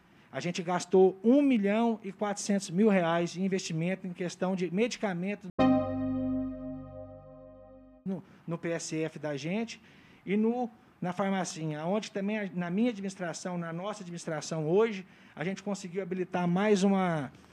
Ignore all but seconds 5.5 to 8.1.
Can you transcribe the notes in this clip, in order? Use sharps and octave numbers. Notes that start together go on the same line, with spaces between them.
G1 C4 D#5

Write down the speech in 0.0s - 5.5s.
a gente gastou 1 milhão e 400 mil reais de investimento em questão de medicamentos